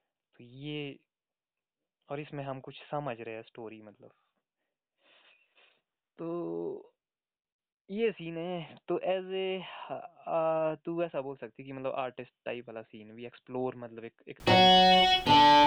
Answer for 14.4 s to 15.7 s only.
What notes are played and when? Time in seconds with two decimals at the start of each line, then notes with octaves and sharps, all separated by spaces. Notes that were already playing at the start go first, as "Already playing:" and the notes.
14.47 F#3 F#4
15.26 D3 D4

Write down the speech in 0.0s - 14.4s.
तो ये और इसमें हम कुछ समझ रहे हैं स्टोरी मतलब। तो ये सीन है तो एज ए तू ऐसा बोल सकती कि मतलब आर्टिस्ट टाइप वाला सीन भी एक्सप्लोर मतलब एक एक